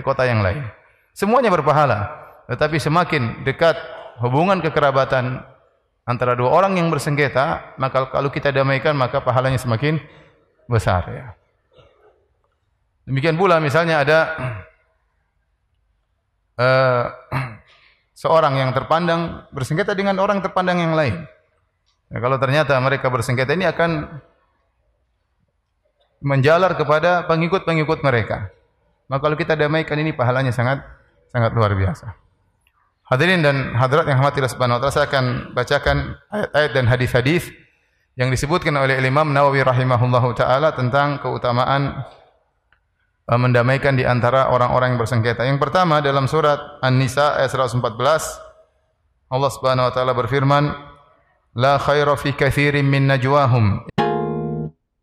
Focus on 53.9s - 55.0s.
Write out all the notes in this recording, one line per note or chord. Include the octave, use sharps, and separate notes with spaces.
D#2 A3 A#3 F4 G#4 G#5